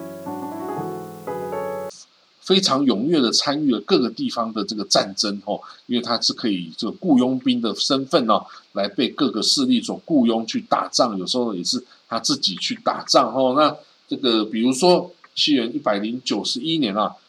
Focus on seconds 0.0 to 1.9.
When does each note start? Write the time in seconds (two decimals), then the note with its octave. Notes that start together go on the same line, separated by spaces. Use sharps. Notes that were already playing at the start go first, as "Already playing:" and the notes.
Already playing: F#2 E3 C#4 E4
0.26 G#2 F#3 D4 F#4
0.42 D4
0.51 E4
0.60 F#4
0.68 G#4
0.76 G#2 E3 F#4 A4
1.27 F#2 D3 F#3 G#4 B4
1.42 B4
1.52 A4 C#5